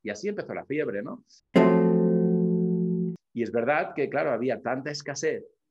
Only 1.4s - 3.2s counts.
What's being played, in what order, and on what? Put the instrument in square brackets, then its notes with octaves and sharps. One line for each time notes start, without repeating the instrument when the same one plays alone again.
[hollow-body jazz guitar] F3 F#3 A3 C4